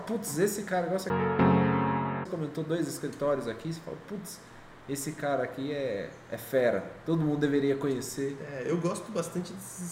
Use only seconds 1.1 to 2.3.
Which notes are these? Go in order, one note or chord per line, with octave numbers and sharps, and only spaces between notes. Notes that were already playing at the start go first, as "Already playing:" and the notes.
Already playing: F#2 C#3 F#3 A#3 A#4
A4
F#2 C#3 F#3 A3 C4